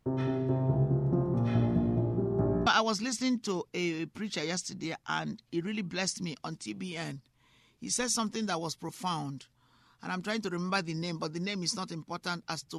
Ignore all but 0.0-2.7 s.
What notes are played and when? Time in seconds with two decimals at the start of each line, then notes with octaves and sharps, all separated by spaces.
0.06 C3
0.27 C3
0.49 C3
0.69 C#2
0.90 F3
1.12 F3
1.34 A#2
1.55 A#1
1.75 A#1
1.97 A#1
2.17 G3
2.39 A#1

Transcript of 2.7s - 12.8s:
I was listening to a preacher yesterday, and he really blessed me on TBN. he said something that was profound. And I'm trying to remember the name, but the name is not important as too